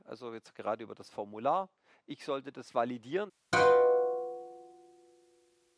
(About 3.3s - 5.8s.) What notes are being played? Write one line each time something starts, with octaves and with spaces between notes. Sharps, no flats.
F4 F#4 B4 D#5 F#5 G5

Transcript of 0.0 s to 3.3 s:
also jetzt gerade über das Formular, ich sollte das validieren,